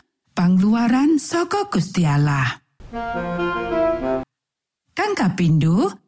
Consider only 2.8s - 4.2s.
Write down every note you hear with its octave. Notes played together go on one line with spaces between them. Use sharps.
A#3
F3
F4
A#3
E4
C3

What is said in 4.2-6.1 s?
Kang kapindo,